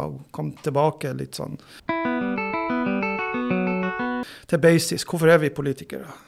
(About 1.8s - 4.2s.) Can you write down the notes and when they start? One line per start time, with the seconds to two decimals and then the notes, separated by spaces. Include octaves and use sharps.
1.89 E4
2.05 B3
2.21 G3
2.38 A4
2.54 E4
2.70 B3
2.86 G3
3.03 A4
3.19 F#4
3.34 B3
3.51 F#3
3.67 A4
3.83 F#4
3.99 B3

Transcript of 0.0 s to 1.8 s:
Og komme tilbake litt sånn